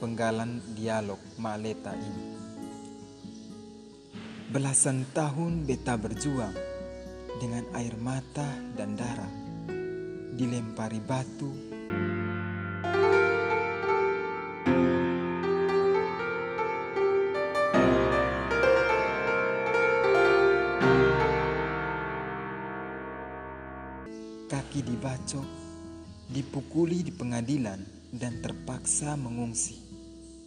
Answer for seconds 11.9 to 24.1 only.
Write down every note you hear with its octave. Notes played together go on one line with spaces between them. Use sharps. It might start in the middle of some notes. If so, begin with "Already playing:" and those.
Already playing: G2 F3 A3
F4
G4
A4
A#4
A4
G4
A4
F2 C3 F3 C4
G4
G4
A4
A#4
A4
G4
D5
D5
C2 A#2 G3 C4 D#5
D5
A#4
C5
A#4
A4
A#4
A4
A#4
A4
G4
F4
G4
C2 C3 D#3 G4
A4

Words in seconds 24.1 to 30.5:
kaki dibacok, dipukuli di pengadilan, dan terpaksa mengungsi.